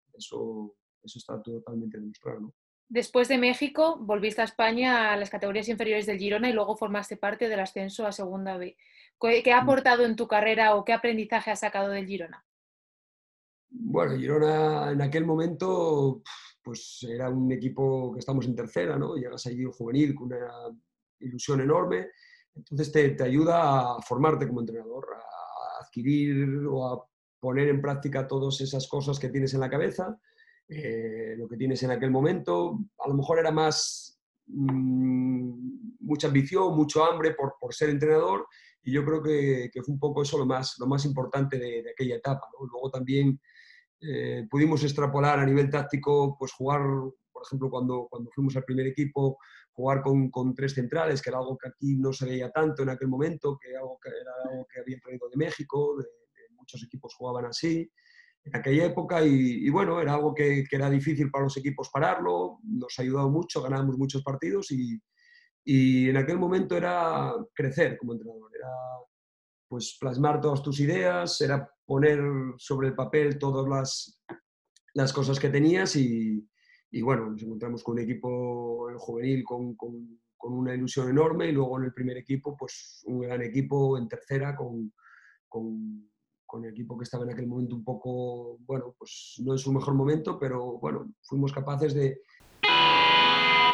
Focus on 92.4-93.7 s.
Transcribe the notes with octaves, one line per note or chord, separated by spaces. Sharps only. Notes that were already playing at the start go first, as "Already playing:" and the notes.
G#4 B4